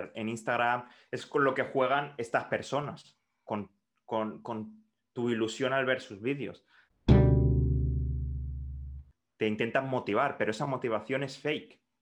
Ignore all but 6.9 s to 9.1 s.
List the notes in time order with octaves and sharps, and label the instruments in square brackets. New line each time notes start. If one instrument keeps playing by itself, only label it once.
[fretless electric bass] C#2 B2 D3 G3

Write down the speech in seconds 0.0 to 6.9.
Instagram. Es con lo que juegan estas personas, con, con tu ilusión al ver sus vídeos.